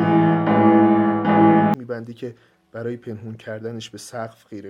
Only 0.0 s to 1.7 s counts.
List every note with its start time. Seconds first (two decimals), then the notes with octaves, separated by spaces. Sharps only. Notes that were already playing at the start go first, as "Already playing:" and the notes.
Already playing: A1 G#2 E3
0.46 A1 G#2 E3
1.25 A1 G#2 E3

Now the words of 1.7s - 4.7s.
میبنده که برای پنهون کردنش به سقف خیره